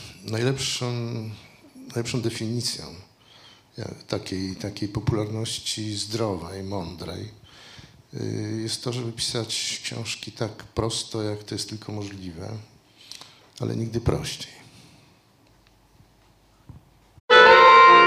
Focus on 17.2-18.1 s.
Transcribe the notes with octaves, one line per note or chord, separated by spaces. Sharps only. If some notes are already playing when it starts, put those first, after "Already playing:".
A#2 F#3 A4 B4
A#4 C5
C#3 F3